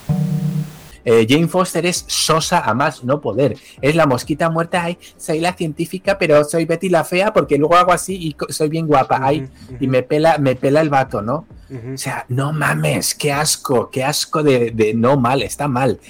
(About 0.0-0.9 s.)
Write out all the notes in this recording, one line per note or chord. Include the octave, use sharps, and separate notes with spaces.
D3 D#3 F#3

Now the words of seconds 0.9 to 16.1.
Eh, Jane Foster es sosa a más no poder. Es la mosquita muerta. Ay, soy la científica, pero soy Betty la fea porque luego hago así y soy bien guapa. Ay, y me pela, me pela el vato, ¿no? O sea, no mames, qué asco, qué asco de, de- no mal, está mal.